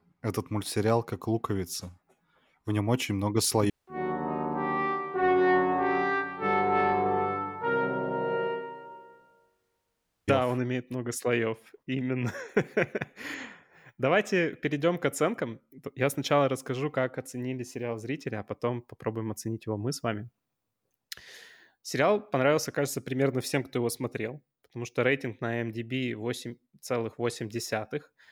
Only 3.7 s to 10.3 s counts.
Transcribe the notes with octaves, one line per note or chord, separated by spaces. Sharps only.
D#2 D3 F#3 F#4
D#4
G4
F#2 D3 F#3 F#4
G4
G2 D3 F#3 A4
A4
A4
C2 C3 D#3 F#3 A#4
A#4